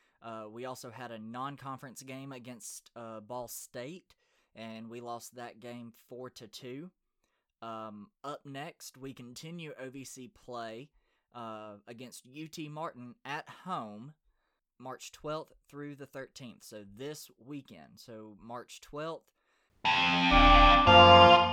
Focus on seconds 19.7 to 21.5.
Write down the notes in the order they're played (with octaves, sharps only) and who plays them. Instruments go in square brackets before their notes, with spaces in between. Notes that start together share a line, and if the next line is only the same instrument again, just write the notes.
[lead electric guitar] F2
[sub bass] D#1 [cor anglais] D4
[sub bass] F#2 [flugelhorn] F3 [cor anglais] A#3 [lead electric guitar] F4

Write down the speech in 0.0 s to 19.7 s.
Uh, we also had a non-conference game against uh, Ball State, and we lost that game four to two. Um, up next, we continue OVC play uh, against UT Martin at home, March 12th through the 13th. So this weekend. So March 12th,